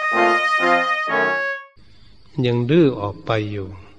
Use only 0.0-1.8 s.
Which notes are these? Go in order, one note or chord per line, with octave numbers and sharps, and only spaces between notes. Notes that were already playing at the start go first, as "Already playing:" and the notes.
Already playing: D#5
A#2 A3 C4 F4
F3 C4 F4
F#2 D#3 A3 C#4 C#5